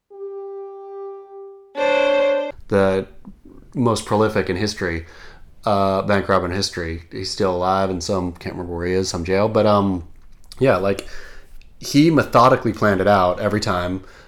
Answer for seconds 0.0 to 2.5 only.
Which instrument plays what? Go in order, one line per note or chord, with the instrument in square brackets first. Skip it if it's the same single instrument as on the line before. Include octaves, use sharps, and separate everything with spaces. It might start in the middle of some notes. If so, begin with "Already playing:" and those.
[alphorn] G4
[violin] D4 C5 [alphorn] C#5